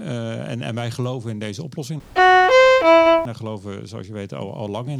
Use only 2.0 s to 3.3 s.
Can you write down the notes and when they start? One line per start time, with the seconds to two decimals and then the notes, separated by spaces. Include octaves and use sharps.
2.16 F#4
2.51 C5
2.84 E4